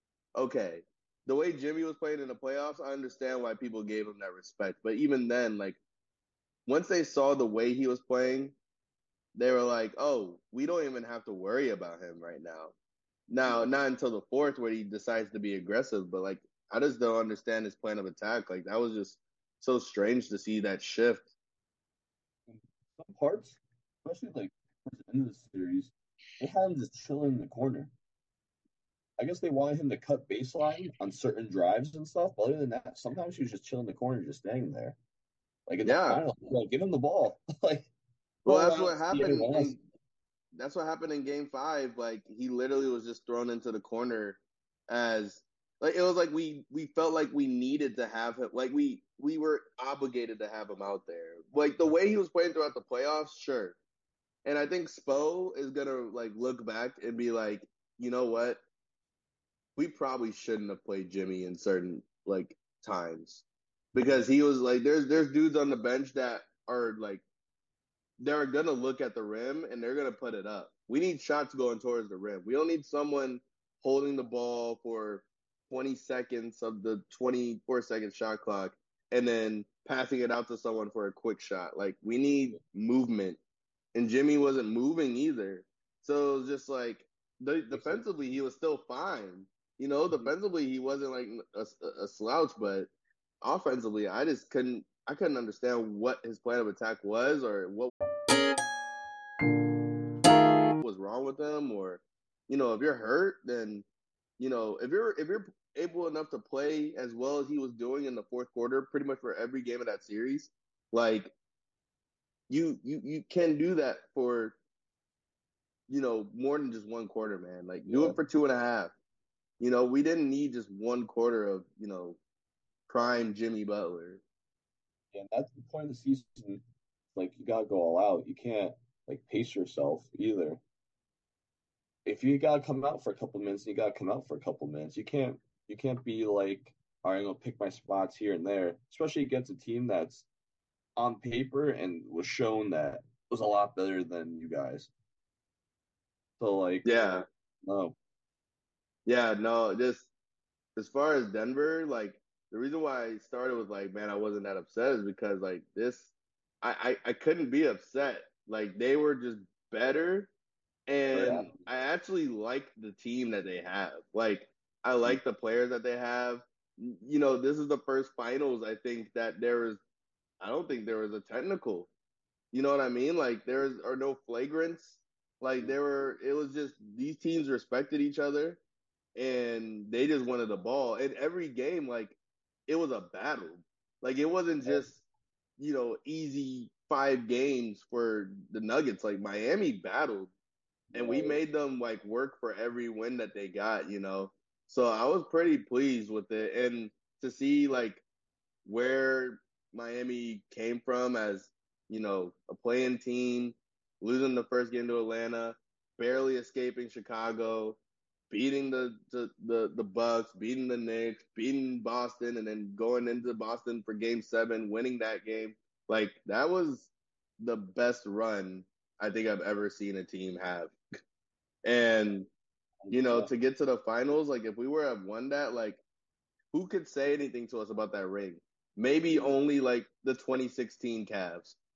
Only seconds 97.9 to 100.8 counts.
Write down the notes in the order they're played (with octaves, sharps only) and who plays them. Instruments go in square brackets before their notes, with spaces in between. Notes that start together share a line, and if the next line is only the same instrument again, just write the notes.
[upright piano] D5
[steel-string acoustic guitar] C#4 G#4 A#4
G#5
[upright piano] A#2 D3 C7
[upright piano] D#3 D#4 A#4 [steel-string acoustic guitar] A3 F4 G#4